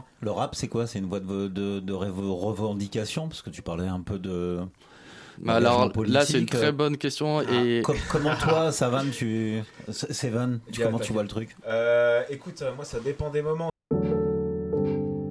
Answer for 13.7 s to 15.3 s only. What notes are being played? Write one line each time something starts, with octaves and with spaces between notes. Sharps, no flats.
E2 D3 F#3 A3 A4
A4
G2 D3 G3 C4 A4